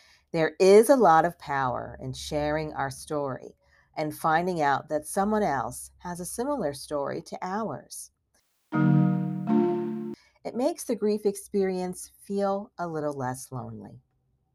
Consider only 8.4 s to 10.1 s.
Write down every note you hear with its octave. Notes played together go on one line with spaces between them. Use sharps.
D3 F#3 A#3 D#4
A3 D4 F4